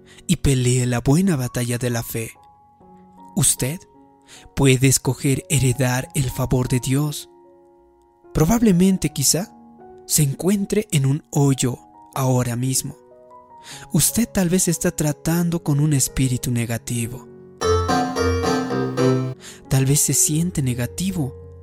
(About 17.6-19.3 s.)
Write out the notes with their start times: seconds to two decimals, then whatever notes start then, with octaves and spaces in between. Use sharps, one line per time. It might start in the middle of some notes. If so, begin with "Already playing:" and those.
17.62 F2 A4
17.89 D3 F3 C4
18.16 F2 A#4
18.43 D3 F3 C4
18.70 C2
18.97 C3 E3